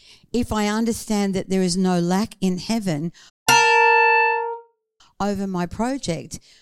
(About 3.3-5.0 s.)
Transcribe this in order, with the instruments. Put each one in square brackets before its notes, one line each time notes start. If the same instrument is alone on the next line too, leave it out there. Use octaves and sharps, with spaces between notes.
[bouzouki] A#4 [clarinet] A5